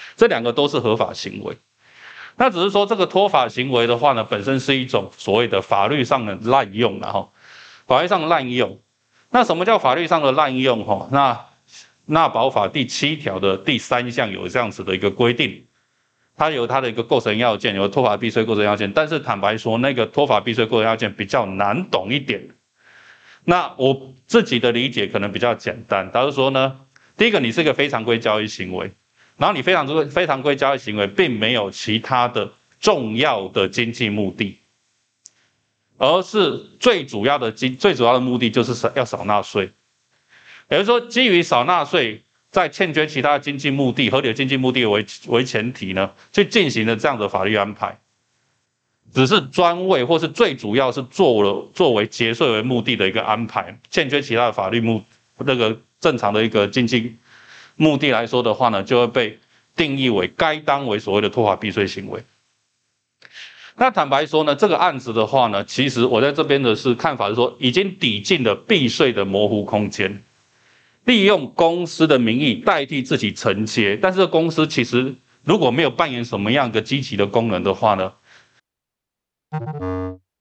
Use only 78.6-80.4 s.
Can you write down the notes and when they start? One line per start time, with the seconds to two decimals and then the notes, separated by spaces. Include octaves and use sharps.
79.53 D#3
79.60 A#2
79.66 D#3
79.73 D3
79.79 F#2